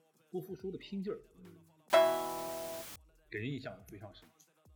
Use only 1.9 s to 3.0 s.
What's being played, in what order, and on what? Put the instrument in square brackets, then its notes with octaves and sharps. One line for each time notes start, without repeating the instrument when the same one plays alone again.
[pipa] B2 E3 E5